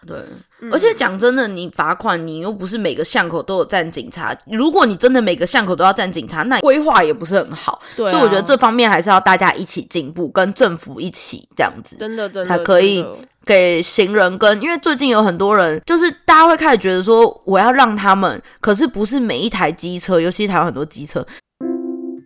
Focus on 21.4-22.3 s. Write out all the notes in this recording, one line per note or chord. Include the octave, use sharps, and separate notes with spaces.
C4 E4 F4